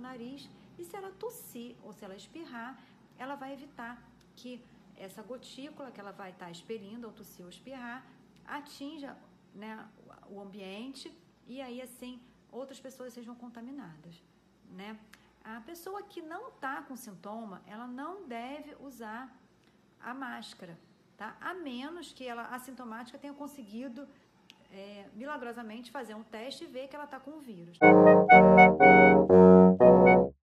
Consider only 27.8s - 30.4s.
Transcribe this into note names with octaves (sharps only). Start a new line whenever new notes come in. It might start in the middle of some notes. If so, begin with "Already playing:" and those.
G#2 D#3 F#3 F#5
D#5
D#2 D#3 F#3 F#5
F#5
D#2 C#3 F#3 F#5
F#2 F#3
C#2 B2 F#3 D#5
F#5